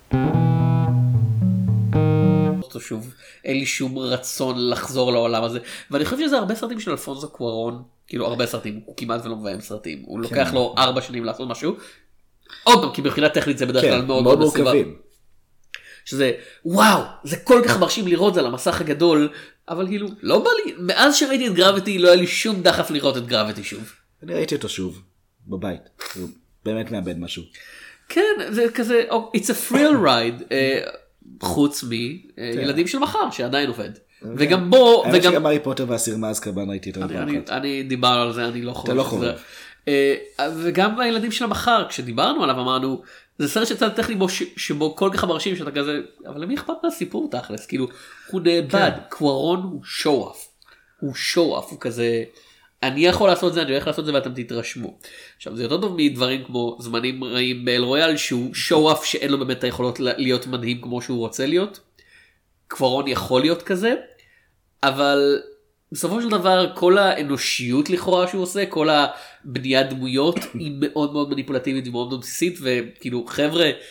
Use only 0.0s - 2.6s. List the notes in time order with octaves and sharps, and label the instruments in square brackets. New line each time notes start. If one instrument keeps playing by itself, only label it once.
[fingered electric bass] C3
D#3
[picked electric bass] B2 [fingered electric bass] E3
[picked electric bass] B2
B2
A2
F#3
A2
[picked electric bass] A2 [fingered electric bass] D#3
[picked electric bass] F#3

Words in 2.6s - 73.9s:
אותו שוב אין לי שום רצון לחזור לעולם הזה ואני חושב שזה הרבה סרטים של אלפונזו קוארון כאילו הרבה סרטים הוא כמעט ולא מביים סרטים הוא לוקח לו ארבע שנים לעשות משהו. עוד פעם כי מבחינה טכנית זה בדרך כלל כן, מאוד מאוד מסובך. מורכבים. שזה וואו זה כל כך מרשים לראות זה על המסך הגדול אבל כאילו לא בא לי מאז שראיתי את גרביטי לא היה לי שום דחף לראות את גרביטי שוב. אני ראיתי אותו שוב בבית. הוא באמת מאבד משהו. כן זה כזה it's a thrill ride אה, חוץ מילדים של מחר שעדיין עובד וגם בו האמת וגם שגם הארי פוטר והסיר מאזקבן ראיתי פעם אני, אחת. אני דיברנו על זה אני לא חושב. לא שזה- חובב. אה, וגם הילדים של המחר כשדיברנו עליו אמרנו זה סרט שצד טכני בו ש- שבו כל כך מרשים שאתה כזה אבל למי אכפת מהסיפור תכלס כאילו הוא נאבד כן. קוורון הוא off הוא off הוא כזה אני יכול לעשות את זה אני הולך לעשות את זה ואתם תתרשמו. עכשיו זה יותר טוב מדברים כמו זמנים רעים באל רויאל שהוא show off שאין לו באמת את היכולות להיות מדהים כמו שהוא רוצה להיות. קוורון יכול להיות כזה אבל בסופו של דבר כל האנושיות לכאורה שהוא עושה כל הבניית דמויות היא מאוד מאוד מניפולטיבית ומאוד מאוד בסיסית וכאילו חבר'ה